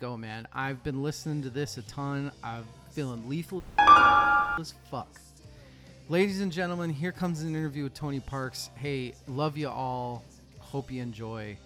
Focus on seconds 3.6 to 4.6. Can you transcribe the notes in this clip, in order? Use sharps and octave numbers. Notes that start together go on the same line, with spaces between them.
G#5
D6
F6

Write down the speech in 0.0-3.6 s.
go, man. I've been listening to this a ton. I'm feeling lethal